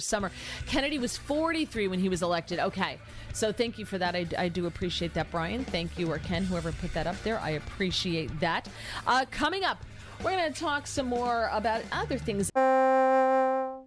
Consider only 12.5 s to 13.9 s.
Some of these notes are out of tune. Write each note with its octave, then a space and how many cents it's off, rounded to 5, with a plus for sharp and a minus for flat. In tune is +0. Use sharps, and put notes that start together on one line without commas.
C4 +10